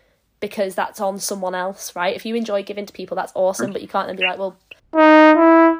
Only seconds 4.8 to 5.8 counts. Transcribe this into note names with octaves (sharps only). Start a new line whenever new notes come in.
D#4
E4